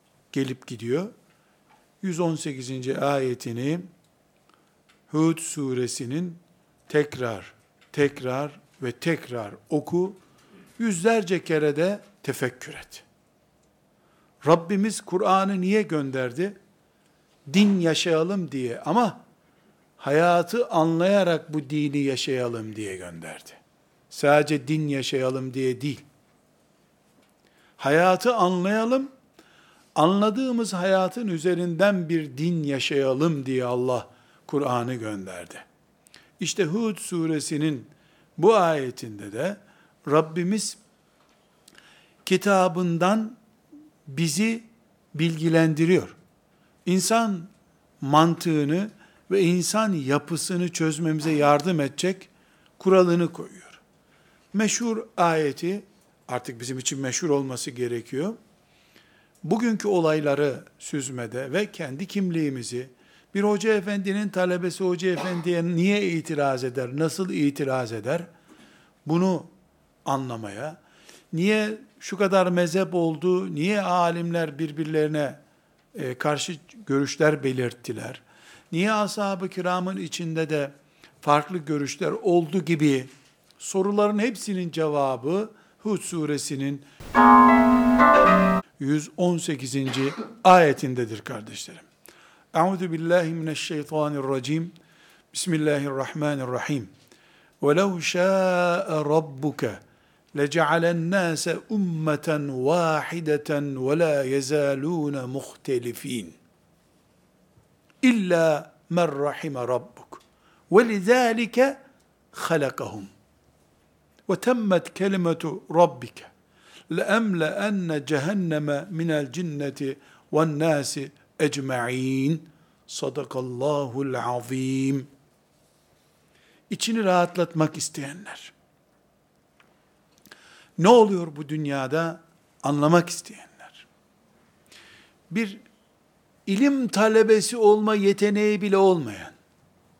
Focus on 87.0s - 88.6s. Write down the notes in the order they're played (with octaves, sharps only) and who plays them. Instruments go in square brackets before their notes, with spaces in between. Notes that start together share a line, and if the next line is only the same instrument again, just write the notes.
[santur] G#3 A#3 C#5 [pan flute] B3
[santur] E5
C4 D4 E5
[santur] G4 D5 [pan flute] C5
[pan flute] F#3 [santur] D#5 E5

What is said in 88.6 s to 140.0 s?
118. ayetindedir kardeşlerim. Euzu billahi mineşşeytanirracim. Bismillahirrahmanirrahim. Ve lev şâ'e rabbuke لَجَعَلَ النَّاسَ أُمَّةً وَاحِدَةً وَلَا يَزَالُونَ مُخْتَلِفِينَ. إِلَّا مَنْ رَحِمَ رَبُّكَ. وَلِذَٰلِكَ خَلَقَهُمْ. وَتَمَّتْ كَلِمَةُ رَبِّكَ. لَأَمْلَأَنَّ جَهَنَّمَ مِنَ الْجِنَّةِ وَالنَّاسِ اَجْمَعِينَ. Sadakallahul azim. İçini rahatlatmak isteyenler. Ne oluyor bu dünyada? Anlamak isteyenler. Bir ilim talebesi olma yeteneği bile olmayan,